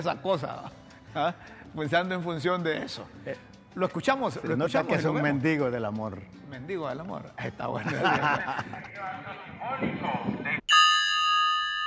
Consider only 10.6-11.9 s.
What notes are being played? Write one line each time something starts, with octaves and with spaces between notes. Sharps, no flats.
D#6 G#6 A6 F7 F#7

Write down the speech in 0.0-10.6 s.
esa cosa, ¿ah? pensando en función de eso. Lo escuchamos, Se lo nota escuchamos que es un vemos. mendigo del amor. Mendigo del amor. Está bueno. simbólico de